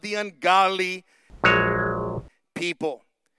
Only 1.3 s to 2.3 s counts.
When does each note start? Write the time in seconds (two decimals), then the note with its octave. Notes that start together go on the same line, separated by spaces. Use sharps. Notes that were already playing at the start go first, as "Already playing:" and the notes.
1.44 A#1 F#3 G#3 C#5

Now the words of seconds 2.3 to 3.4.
people.